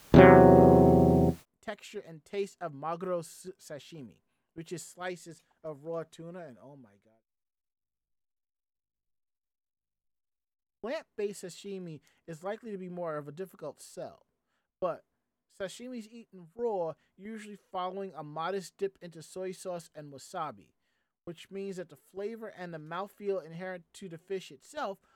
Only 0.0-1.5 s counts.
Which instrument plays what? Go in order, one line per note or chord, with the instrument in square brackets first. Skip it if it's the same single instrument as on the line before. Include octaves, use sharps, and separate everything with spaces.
[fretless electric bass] E2 C3 F#3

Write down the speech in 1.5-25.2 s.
texture, and taste of maguro sashimi, which is slices of raw tuna. And oh my god. Plant based sashimi is likely to be more of a difficult sell, but sashimi is eaten raw, usually following a modest dip into soy sauce and wasabi, which means that the flavor and the mouthfeel inherent to the fish itself